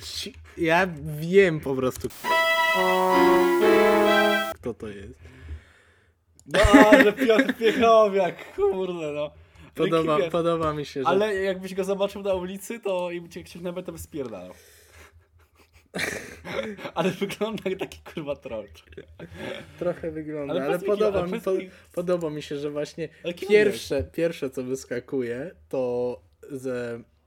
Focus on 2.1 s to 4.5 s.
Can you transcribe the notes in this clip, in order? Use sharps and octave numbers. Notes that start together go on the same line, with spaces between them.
E5 B5
F#3
C#4 F4 B5
G#3 E4 F#4 A4
E5 G5